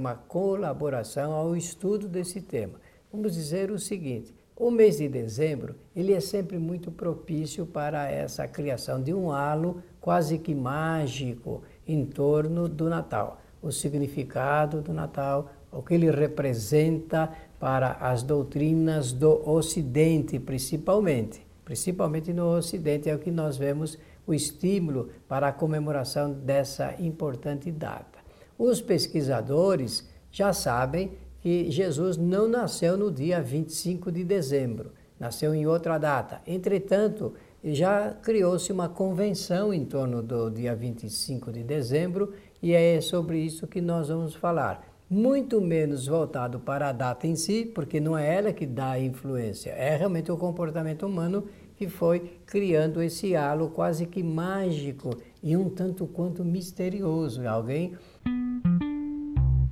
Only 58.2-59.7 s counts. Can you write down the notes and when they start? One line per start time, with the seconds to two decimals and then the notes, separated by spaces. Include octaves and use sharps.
58.26 B3
58.65 F3
58.81 D4
59.36 C2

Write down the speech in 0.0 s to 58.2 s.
uma colaboração ao estudo desse tema. Vamos dizer o seguinte: o mês de dezembro ele é sempre muito propício para essa criação de um halo quase que mágico em torno do Natal, o significado do Natal, o que ele representa para as doutrinas do Ocidente, principalmente. Principalmente no Ocidente é o que nós vemos o estímulo para a comemoração dessa importante data. Os pesquisadores já sabem que Jesus não nasceu no dia 25 de dezembro, nasceu em outra data. Entretanto, já criou-se uma convenção em torno do dia 25 de dezembro e é sobre isso que nós vamos falar muito menos voltado para a data em si, porque não é ela que dá a influência, é realmente o comportamento humano que foi criando esse halo quase que mágico e um tanto quanto misterioso. Alguém